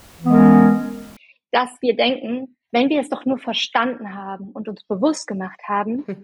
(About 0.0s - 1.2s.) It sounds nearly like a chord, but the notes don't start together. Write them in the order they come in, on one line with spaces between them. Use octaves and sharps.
E3 B3 G#3 A#4 C#4